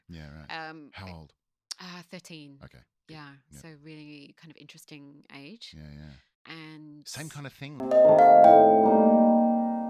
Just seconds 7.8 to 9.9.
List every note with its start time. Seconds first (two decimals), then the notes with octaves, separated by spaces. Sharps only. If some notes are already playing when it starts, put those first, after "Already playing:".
Already playing: C3
7.91 D#5
8.04 D#3 A3
8.19 F5
8.44 A2 G5
8.83 G3 A#3 D#4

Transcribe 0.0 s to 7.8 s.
Yeah. Right. Um, How old? uh, thirteen. Okay. Yeah, Yep. so really kind of interesting age, Yeah. Yeah. and Same kind of thing.